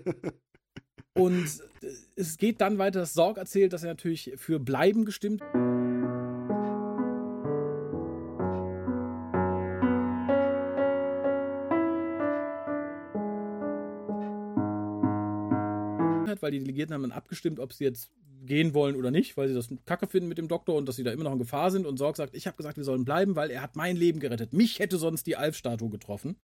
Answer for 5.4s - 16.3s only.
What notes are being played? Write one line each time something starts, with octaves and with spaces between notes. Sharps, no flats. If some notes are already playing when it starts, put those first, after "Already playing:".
Already playing: D4
B2
B2
G#3
B3
D3
E2
F#2
B3
F#2
B3
C#4
C#4
C#4
E4
D4
D4
G#3
D4
G#3
G#2
G#2
G#2
E3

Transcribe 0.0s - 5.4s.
Und äh, es geht dann weiter, dass Sorg erzählt, dass er natürlich für Bleiben gestimmt